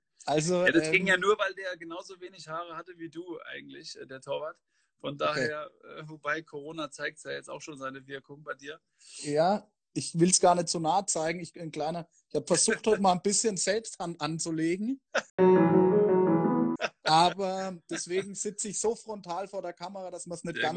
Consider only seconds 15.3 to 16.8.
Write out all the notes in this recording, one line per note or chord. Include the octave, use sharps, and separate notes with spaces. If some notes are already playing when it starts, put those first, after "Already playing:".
F#3
E3
E3
F#3
G#3
F#3
E3
B3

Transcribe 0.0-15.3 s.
also, ja, das ähm, ging ja nur, weil der genauso wenig Haare hatte wie du eigentlich, äh, der Torwart. Von daher, okay. äh, wobei Corona zeigt ja jetzt auch schon seine Wirkung bei dir. Ja, ich will es gar nicht so nah zeigen. Ich ein kleiner, ich habe versucht heute mal ein bisschen Selbsthand anzulegen,